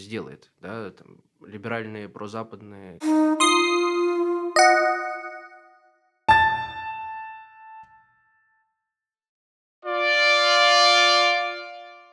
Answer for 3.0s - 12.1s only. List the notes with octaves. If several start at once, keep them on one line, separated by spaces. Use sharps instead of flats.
D#4
F4 C6 D#6 C7
D#5 F#5
A5 A6
F4 D5